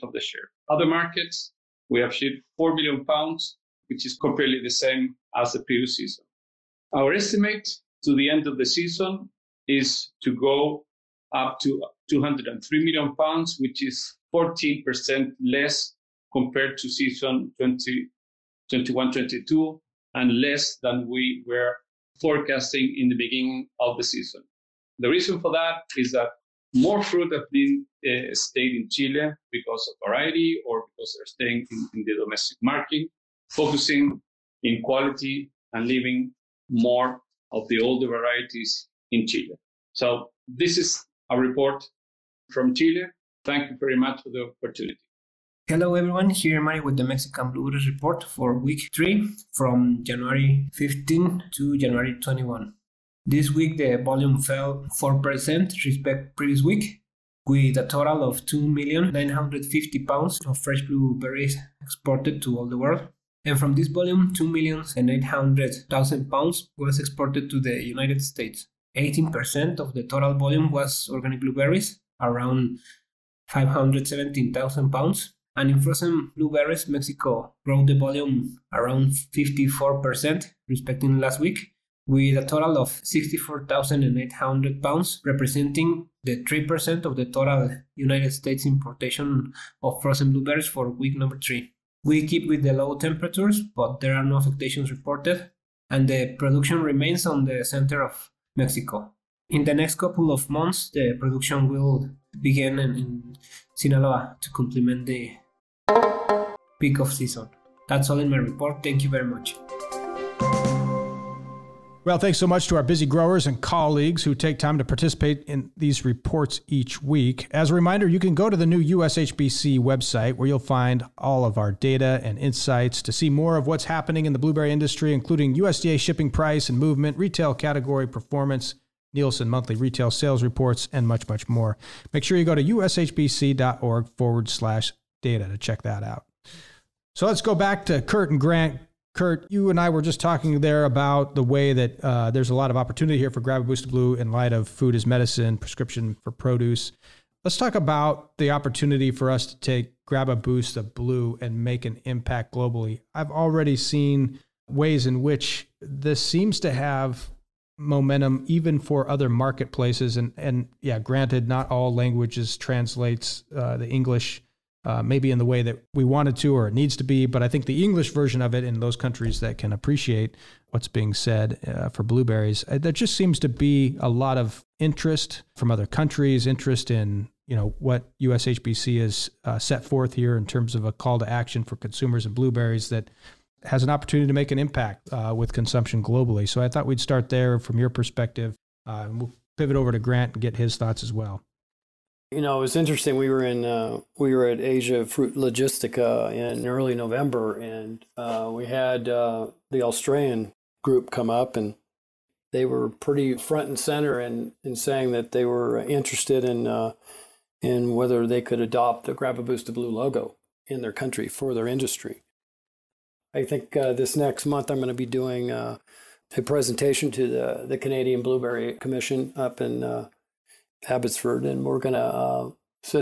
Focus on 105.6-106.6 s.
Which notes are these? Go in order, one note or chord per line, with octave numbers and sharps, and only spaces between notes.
G#3
A#3
G#3
G#3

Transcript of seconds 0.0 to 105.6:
of the share. Other markets, we have shipped 4 million pounds, which is completely the same as the previous season. Our estimate to the end of the season is to go up to 203 million pounds, which is 14% less compared to season 2021-22 and less than we were forecasting in the beginning of the season. The reason for that is that more fruit have been uh, stayed in Chile because of variety or because they're staying in, in the domestic market, focusing in quality and leaving more of the older varieties in Chile. So this is a report from Chile. Thank you very much for the opportunity. Hello everyone, here Mario with the Mexican Blueberries report for week 3 from January 15 to January 21. This week the volume fell 4% respect previous week with a total of 2,950 pounds of fresh blueberries exported to all the world. And from this volume, 2,800,000 pounds was exported to the United States. 18% of the total volume was organic blueberries, around 517,000 pounds, and in frozen blueberries, Mexico grew the volume around 54%, respecting last week, with a total of 64,800 pounds, representing the 3% of the total United States importation of frozen blueberries for week number 3. We keep with the low temperatures, but there are no affectations reported, and the production remains on the center of Mexico. In the next couple of months, the production will begin in, in Sinaloa to complement the